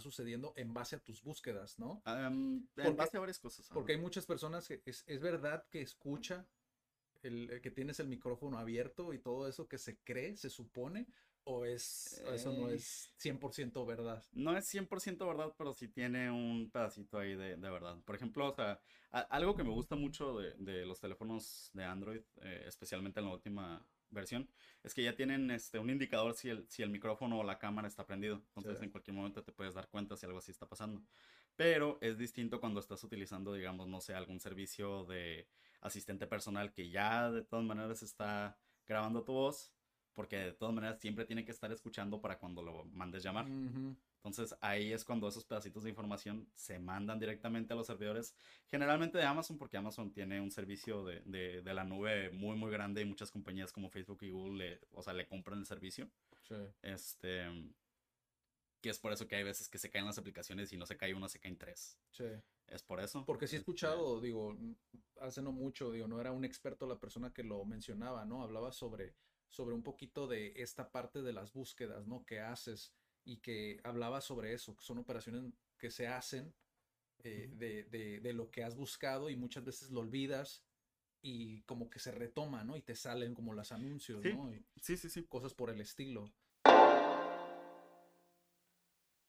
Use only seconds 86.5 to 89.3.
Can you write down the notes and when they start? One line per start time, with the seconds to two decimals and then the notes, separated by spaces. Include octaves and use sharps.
86.66 F3 D4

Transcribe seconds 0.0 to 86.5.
sucediendo en base a tus búsquedas, ¿no? Am, Porque- en base a varias cosas. Porque hay muchas personas que es, es verdad que escucha el, el que tienes el micrófono abierto y todo eso que se cree, se supone, o es o eso no es 100% verdad. No es 100% verdad, pero sí tiene un pedacito ahí de, de verdad. Por ejemplo, o sea, a- algo que me gusta mucho de, de los teléfonos de Android, eh, especialmente en la última versión, es que ya tienen este, un indicador si el, si el micrófono o la cámara está prendido. Entonces, Sí. en cualquier momento te puedes dar cuenta si algo así está pasando. Pero es distinto cuando estás utilizando, digamos, no sé, algún servicio de asistente personal que ya de todas maneras está grabando tu voz, porque de todas maneras siempre tiene que estar escuchando para cuando lo mandes llamar. Entonces ahí es cuando esos pedacitos de información se mandan directamente a los servidores, generalmente de Amazon, porque Amazon tiene un servicio de, de- de la nube muy muy grande y muchas compañías como Facebook y Google le, o sea, le compran el servicio. Sí. Este, que es por eso que hay veces que se caen las aplicaciones y no se cae una, se caen tres. Sí. Es por eso. Porque sí he Este, escuchado, digo, hace no mucho, digo, no era un experto la persona que lo mencionaba, ¿no? Hablaba sobre, sobre un poquito de esta parte de las búsquedas, ¿no? Que haces y que hablaba sobre eso, que son operaciones que se hacen eh, de, de, de lo que has buscado y muchas veces lo olvidas y como que se retoma, ¿no? Y te salen como los anuncios, Sí. ¿no? Y Sí, sí, sí. cosas por el estilo.